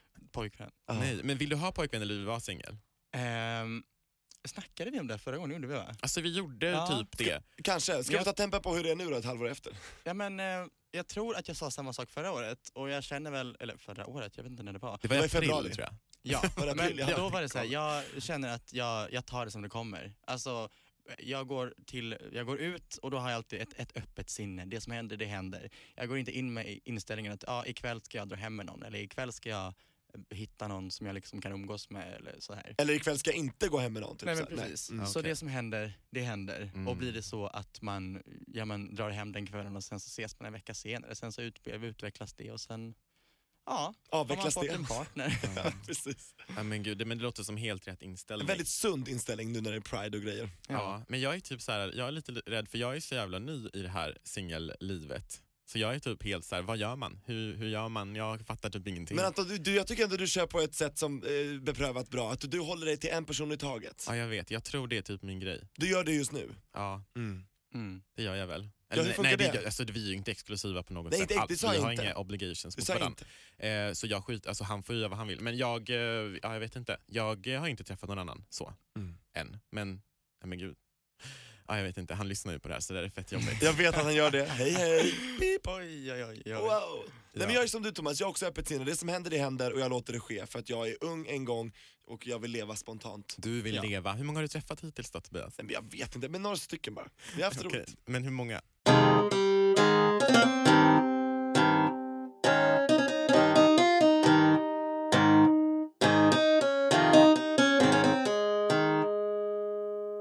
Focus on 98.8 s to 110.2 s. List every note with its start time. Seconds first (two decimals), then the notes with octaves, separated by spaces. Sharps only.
98.86 F2 C3 D#3 G#3
99.31 G3
99.76 G#2 D#3 G#3
100.20 C#4
100.28 C4
100.34 A#3
100.42 C4
100.65 G2 D#3
101.55 G2 D#3
102.44 G#2 D#3 C#4
102.89 D#4
102.98 C#4
103.08 D#4
103.29 C#4
103.33 G2 D#3 D#4
103.55 D#4
103.78 F4
104.01 D#4
104.23 G2 D#3
105.12 G#2 D#3
106.01 G#2 D#3 D#4
106.32 D#4
106.61 C#4
106.91 F2 C3 D#3 F4
107.13 D#4
107.36 D#4
107.58 C#4
107.80 G#2 D#3 C4
107.92 C#4
108.04 C4
108.25 G#3
108.70 D#3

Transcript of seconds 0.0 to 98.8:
pojkvän. Ja. Nej, men vill du ha pojkvän eller vill du vara singel? Ehm, snackade vi om det förra gången? Gjorde vi va? Alltså vi gjorde Ja. typ det. kanske. Ska Jag- vi ta tempen på hur det är nu då, ett halvår efter? Ja men eh, jag tror att jag sa samma sak förra året och jag känner väl, eller förra året, jag vet inte när det var. Det var i februari. tror jag. Ja, men då var det så här, jag känner att jag, jag tar det som det kommer. Alltså, jag går, till, jag går ut och då har jag alltid ett, ett öppet sinne. Det som händer, det händer. Jag går inte in med inställningen att ja, ikväll ska jag dra hem med någon eller ikväll ska jag hitta någon som jag liksom kan umgås med eller så här. Eller ikväll ska jag inte gå hem med någon. Typ, Nej men precis. Mm. Så det som händer, det händer. Mm. Och blir det så att man, ja, man drar hem den kvällen och sen så ses man en vecka senare, sen så ut, utvecklas det och sen, ja, Avvecklas har man det. fått en partner. Ja, precis. Ja, men gud, det, men det låter som helt rätt En inställning. väldigt sund inställning nu när det är pride och grejer. Ja, men jag är typ så här, jag är lite rädd för jag är så jävla ny i det här singellivet. Så jag är typ helt så här, vad gör man? Hur, hur gör man? Jag fattar typ ingenting. Men Anton, du, du, jag tycker ändå du kör på ett sätt som eh, beprövat bra, att du, du håller dig till en person i taget. Ja jag vet, jag tror det är typ min grej. Du gör det just nu. Ja. Mm. Det gör jag väl. hur nej, funkar nej, det? vi, alltså, vi är ju inte exklusiva på något Nej, sätt. det- det sa vi jag har inte. inga obligations Det mot varandra. Eh, så jag skit, alltså, han får göra vad han vill. Men jag, eh, ja, jag vet inte. Jag eh, har inte träffat någon annan så, Mm. än. Men, nej, men gud. Ja, jag vet inte, han lyssnar ju på det här så det är fett jobbigt. Jag vet att han gör det, hej hej! Pip. Oj, oj, oj. oj. Wow. Nej men Ja. jag är som du Thomas, jag är också öppet sinne. Det som händer det händer och jag låter det ske för att jag är ung en gång och jag vill leva spontant. Du vill Ja. leva. Hur många har du träffat hittills då Tobias? Nej men jag vet inte, men några stycken bara. Vi har haft Okej, roligt. Men hur många?